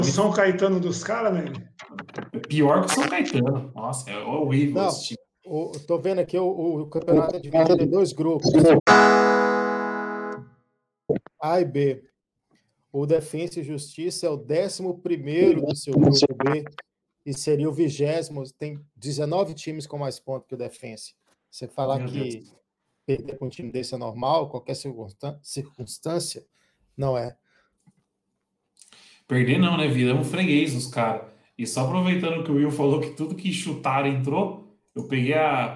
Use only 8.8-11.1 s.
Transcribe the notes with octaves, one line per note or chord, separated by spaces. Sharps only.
E3 G#3 B3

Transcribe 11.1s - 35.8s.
A e B. O Defensa e Justiça é o 11 do seu grupo B e seria o vigésimo. Tem 19 times com mais pontos que o Defensa. Você falar Meu que Deus. perder com um time desse é normal, qualquer circunstância, não é. Perder não, né? Viramos freguês os caras. E só aproveitando que o Will falou que tudo que chutaram entrou, eu peguei, a,